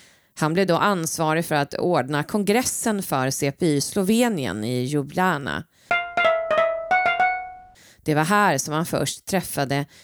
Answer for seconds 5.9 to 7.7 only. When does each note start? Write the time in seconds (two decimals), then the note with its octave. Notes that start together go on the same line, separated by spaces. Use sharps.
5.91 F5
6.17 F5
6.25 E5
6.51 D#5
6.58 E5
6.91 F#5
7.06 F5
7.20 F#5